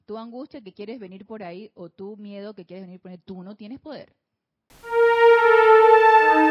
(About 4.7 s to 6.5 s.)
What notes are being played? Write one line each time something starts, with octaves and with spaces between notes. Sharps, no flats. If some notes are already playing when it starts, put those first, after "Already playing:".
A#4
A4
A5
D#4